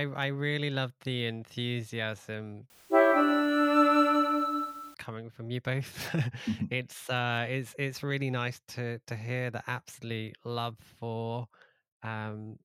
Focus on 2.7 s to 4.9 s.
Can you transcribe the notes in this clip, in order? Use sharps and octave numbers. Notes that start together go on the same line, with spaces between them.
E4 G4 C#5
D4 E6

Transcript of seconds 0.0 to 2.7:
I really love the enthusiasm